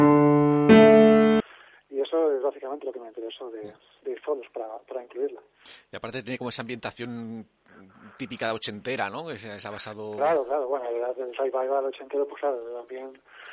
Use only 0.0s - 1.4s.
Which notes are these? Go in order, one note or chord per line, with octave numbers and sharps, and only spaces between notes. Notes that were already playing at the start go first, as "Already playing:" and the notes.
Already playing: D3
A3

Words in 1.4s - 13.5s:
Y eso es básicamente lo que me interesó de, de para, para incluirla. Y aparte tiene como esa ambientación típica de ochentera, ¿no? Que se, ha basado... Claro, claro, bueno, el revival ochentero, pues claro, también,